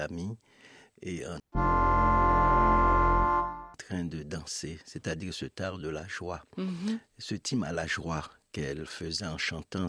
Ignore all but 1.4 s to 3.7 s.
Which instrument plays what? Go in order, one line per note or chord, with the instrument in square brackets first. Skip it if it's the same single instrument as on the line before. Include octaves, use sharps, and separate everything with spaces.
[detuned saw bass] F1 [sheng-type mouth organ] D4 F4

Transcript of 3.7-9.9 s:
train de danser, c'est-à-dire ce tard de la joie. Ce team à la joie qu'elle faisait en chantant